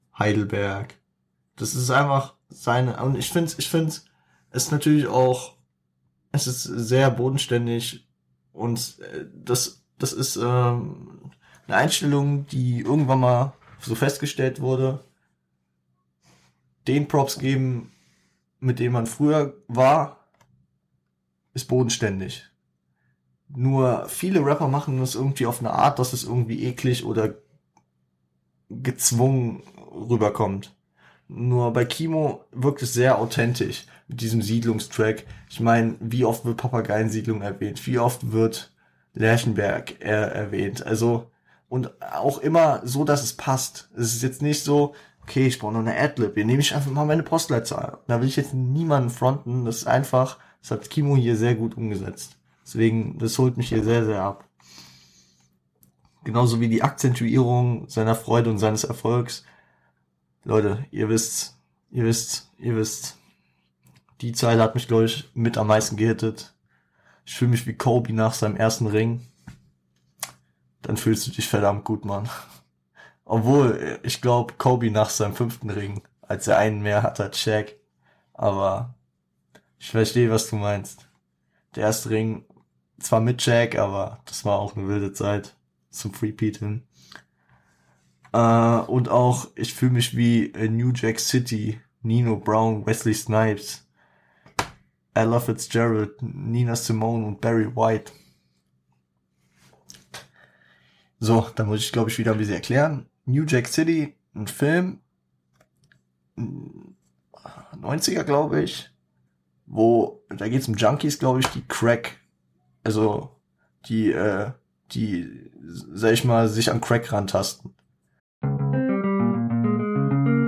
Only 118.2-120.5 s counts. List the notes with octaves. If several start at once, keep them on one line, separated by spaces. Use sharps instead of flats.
C#2
C#2
C4
G3
G3
A#2
A#2
A#2
G#3
G#3
C#3
C#3
A#3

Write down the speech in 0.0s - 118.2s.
Heidelberg. Das ist einfach seine, und ich finde, ich finde, es ist natürlich auch, es ist sehr bodenständig und äh, das, das ist ähm, eine Einstellung, die irgendwann mal so festgestellt wurde. Den Props geben, mit dem man früher war, ist bodenständig. Nur viele Rapper machen das irgendwie auf eine Art, dass es irgendwie eklig oder gezwungen rüberkommt. Nur bei Kimo wirkt es sehr authentisch mit diesem Siedlungstrack. Ich meine, wie oft wird Papageiensiedlung erwähnt? Wie oft wird Lerchenberg er erwähnt? Also, und auch immer so, dass es passt. Es ist jetzt nicht so, okay, ich brauche noch eine Adlib, hier nehme ich einfach mal meine Postleitzahl. Da will ich jetzt niemanden fronten. Das ist einfach, das hat Kimo hier sehr gut umgesetzt. Deswegen, das holt mich hier sehr, sehr ab. Genauso wie die Akzentuierung seiner Freude und seines Erfolgs. Leute, ihr wisst, ihr wisst, ihr wisst. Die Zeile hat mich, glaube ich, mit am meisten gehittet. Ich fühle mich wie Kobe nach seinem ersten Ring. Dann fühlst du dich verdammt gut, Mann. Obwohl, ich glaube, Kobe nach seinem fünften Ring, als er einen mehr hat als Shaq. Aber ich verstehe, was du meinst. Der erste Ring zwar mit Jack, aber das war auch eine wilde Zeit zum Freepeaten. Äh, und auch, ich fühle mich wie New Jack City, Nino Brown, Wesley Snipes, Ella Fitzgerald, Nina Simone und Barry White. So, dann muss ich glaube ich wieder ein bisschen erklären. New Jack City, ein Film, 90er glaube ich, wo, da geht's um Junkies glaube ich, die Crack also die, äh, die, sag ich mal, sich an Crack rantasten.